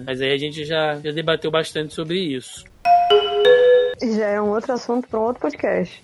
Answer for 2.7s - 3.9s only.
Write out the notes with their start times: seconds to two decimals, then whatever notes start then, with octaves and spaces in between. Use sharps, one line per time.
2.85 F5
3.10 G#4
3.45 B4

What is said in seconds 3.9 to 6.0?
Já é um outro assunto para um outro podcast.